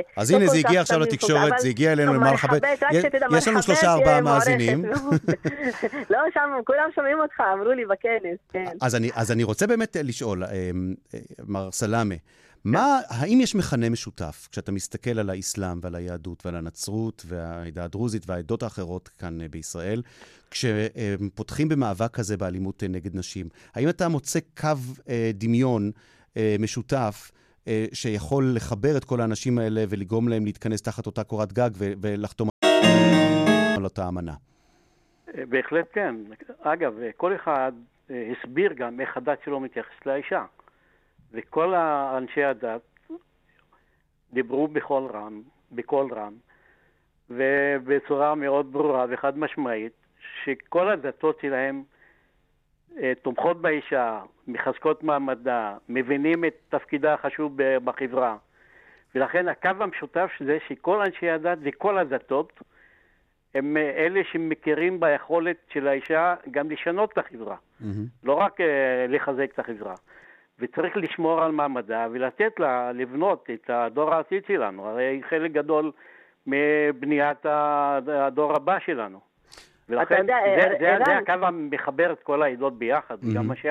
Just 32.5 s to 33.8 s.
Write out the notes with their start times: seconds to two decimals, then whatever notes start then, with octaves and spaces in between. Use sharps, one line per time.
32.63 D#4 F#4 A#4 E5
32.82 A#1 A2 D#4 A#5 C6 D#6
33.13 D#3 D#4
33.47 A3 G#4